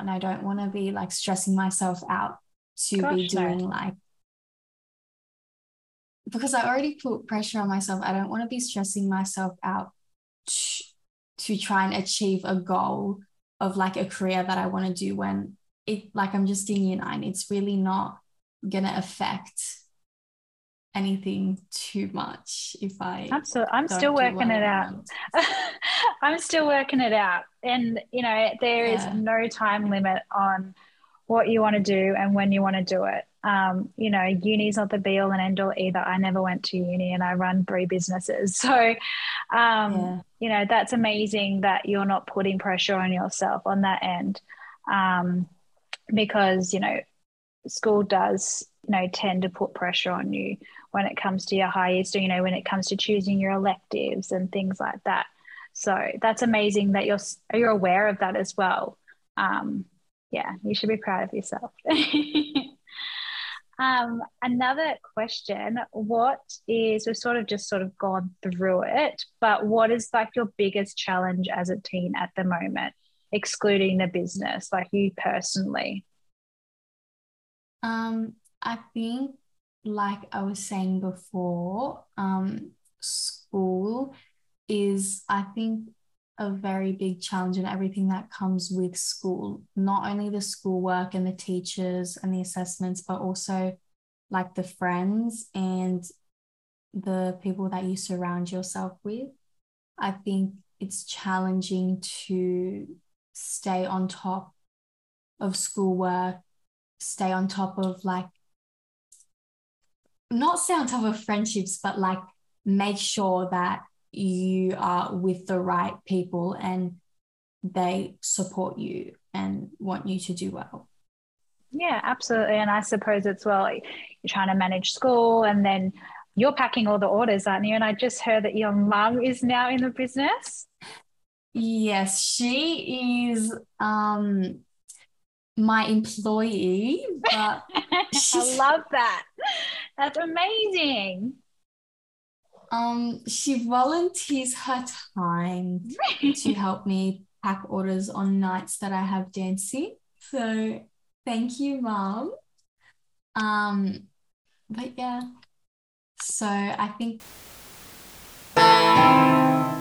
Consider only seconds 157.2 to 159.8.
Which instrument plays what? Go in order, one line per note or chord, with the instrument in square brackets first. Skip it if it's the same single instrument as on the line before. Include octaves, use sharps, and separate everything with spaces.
[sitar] E3 [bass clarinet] A3 [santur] A4
[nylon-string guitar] C3 D#3 G5 [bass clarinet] C4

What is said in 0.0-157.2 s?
and I don't want to be like stressing myself out to Gosh, be doing no. like because I already put pressure on myself. I don't want to be stressing myself out to, to try and achieve a goal of like a career that I want to do when it like I'm just in year nine. It's really not gonna affect anything too much if I absolutely I'm still working it out. I'm still working it out. And you know, there yeah. is no time limit on what you want to do and when you want to do it. Um, you know, uni's not the be all and end all either. I never went to uni and I run three businesses. So um, yeah. you know, that's amazing that you're not putting pressure on yourself on that end. Um, because, you know, school does you know tend to put pressure on you when it comes to your highest, so you know when it comes to choosing your electives and things like that. So that's amazing that you're you're aware of that as well. Um, yeah you should be proud of yourself. Um, another question what is we've sort of just sort of gone through it but what is like your biggest challenge as a teen at the moment excluding the business like you personally? Um, I think, like I was saying before, um, school is, I think, a very big challenge and everything that comes with school. Not only the schoolwork and the teachers and the assessments, but also like the friends and the people that you surround yourself with. I think it's challenging to stay on top of schoolwork stay on top of like not stay on top of friendships, but like make sure that you are with the right people and they support you and want you to do well. Yeah, absolutely. And I suppose it's well, you're trying to manage school and then you're packing all the orders, aren't you? And I just heard that your mum is now in the business. Yes, she is um my employee, but I love that. That's amazing. Um, she volunteers her time to help me pack orders on nights that I have dancing. So thank you, mom. Um, but yeah, so I think